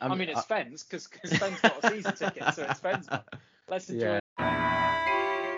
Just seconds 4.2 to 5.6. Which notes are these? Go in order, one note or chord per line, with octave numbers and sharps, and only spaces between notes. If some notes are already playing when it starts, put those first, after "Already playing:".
A#1 E2 E4 B5
F4 G4 C#5 C7 D#7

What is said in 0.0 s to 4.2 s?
I'm, i mean, it's Sven's because Sven's got a season ticket, so it's Sven's. Let's enjoy yeah.